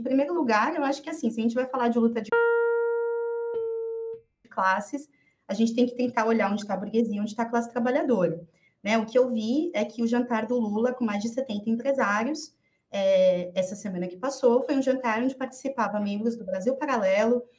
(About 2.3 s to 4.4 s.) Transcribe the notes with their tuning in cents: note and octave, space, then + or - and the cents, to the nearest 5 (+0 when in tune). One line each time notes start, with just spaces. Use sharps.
A#4 +5
A#4 -45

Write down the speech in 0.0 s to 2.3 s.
Em primeiro lugar, eu acho que assim, se a gente vai falar de luta de